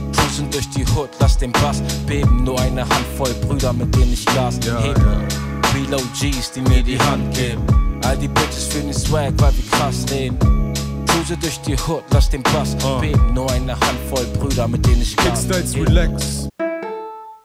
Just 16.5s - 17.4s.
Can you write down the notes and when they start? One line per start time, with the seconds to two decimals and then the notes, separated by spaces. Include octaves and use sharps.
16.59 E4
16.82 A4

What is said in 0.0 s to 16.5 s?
Cruisen durch die Hood, lass den Bass beben. Nur eine Handvoll Brüder, mit denen ich Gas Ja, hebe. ja. Real OGs, die mir die Hand geben. All die Bitches für den Swag, weil wir krass reden. Cruise durch die Hood, lass den Bass Ah. beben. Nur eine Handvoll Brüder, mit denen ich Gas Kickstyles relax.